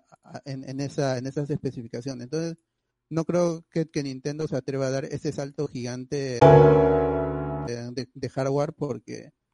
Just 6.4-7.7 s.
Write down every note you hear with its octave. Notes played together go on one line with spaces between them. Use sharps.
D2 C#4 A#4 B4 E5 G#5